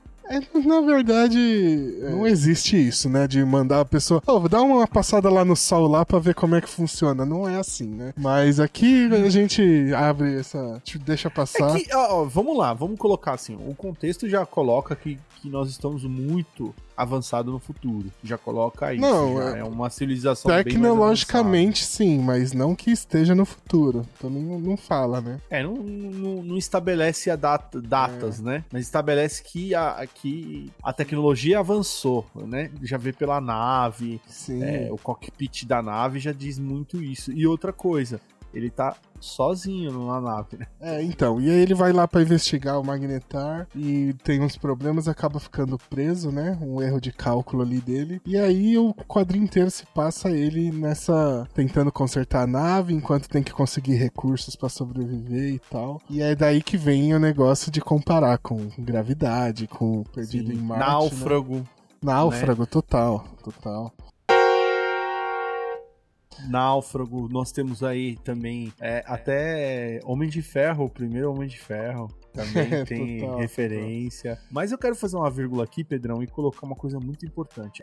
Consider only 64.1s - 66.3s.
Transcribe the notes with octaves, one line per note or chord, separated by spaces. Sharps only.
F#4 A#4 C5 G5